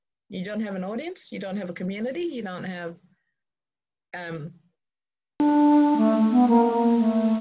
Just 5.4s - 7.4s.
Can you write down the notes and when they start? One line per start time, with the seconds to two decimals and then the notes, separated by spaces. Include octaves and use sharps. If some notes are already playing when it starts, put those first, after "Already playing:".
Already playing: D4
5.97 A3
6.31 B3
6.48 A#3
6.65 A#3
6.99 A3